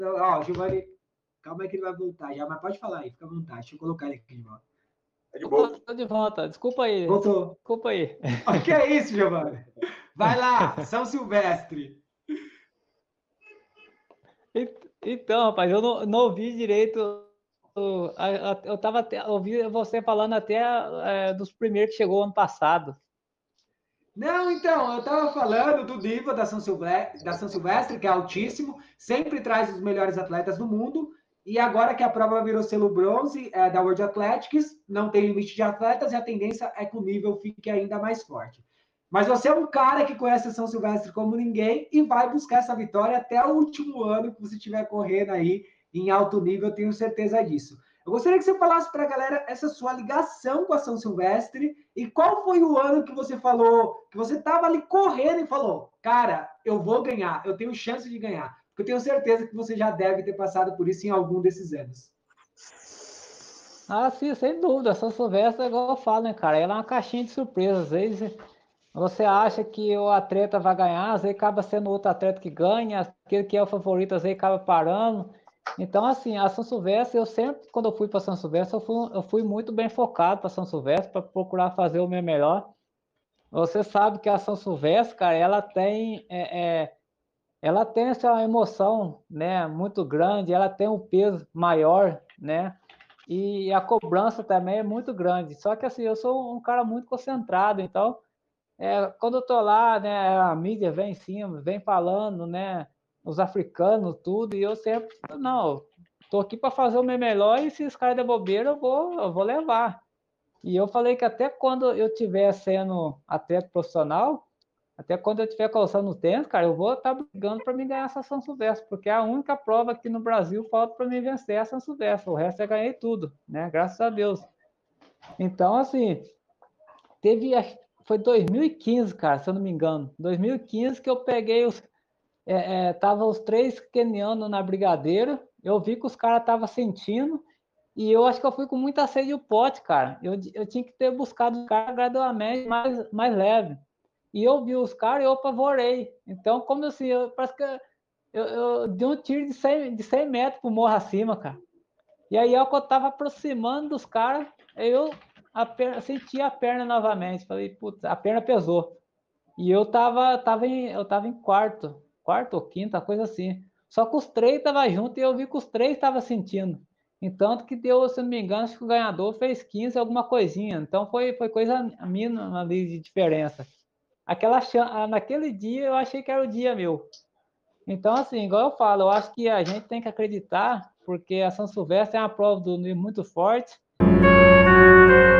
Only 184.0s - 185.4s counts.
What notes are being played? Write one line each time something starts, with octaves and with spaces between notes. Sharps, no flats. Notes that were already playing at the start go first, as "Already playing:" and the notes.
Already playing: G#1 F#2 F3
C#5
F#4
C5